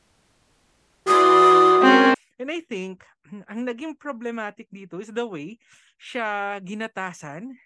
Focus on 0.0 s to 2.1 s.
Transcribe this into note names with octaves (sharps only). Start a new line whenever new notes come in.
E3 F#4 D5 C6 D#6
G#3 C4 C#4 A#4